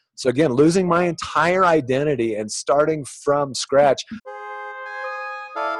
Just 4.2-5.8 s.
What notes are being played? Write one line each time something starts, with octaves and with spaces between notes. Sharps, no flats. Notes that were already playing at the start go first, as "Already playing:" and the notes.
G#4 C5
G#5
D#6
E4 A4 D5 F5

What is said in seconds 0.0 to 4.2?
So again, losing my entire identity and starting from scratch,